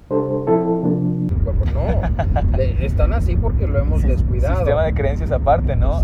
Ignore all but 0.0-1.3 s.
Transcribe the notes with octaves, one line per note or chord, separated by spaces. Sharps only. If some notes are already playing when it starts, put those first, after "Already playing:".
C3 G3 D4 A4 C5
A#2 F3 C4 E4 A4
C3 F3 A#3 D4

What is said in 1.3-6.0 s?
cuerpo, no, están así porque lo hemos descuidado. Sistema de creencias aparte, ¿no?